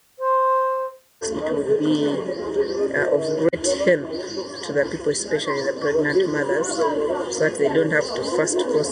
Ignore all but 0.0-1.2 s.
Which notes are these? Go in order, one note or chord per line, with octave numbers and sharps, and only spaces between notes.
C5